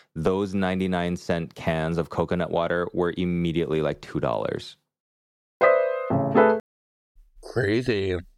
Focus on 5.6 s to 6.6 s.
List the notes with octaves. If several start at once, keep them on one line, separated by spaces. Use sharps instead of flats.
B4 C5 D5 E5 D#6 B6
A1 C#3
A3 G#4 A4 B4 E5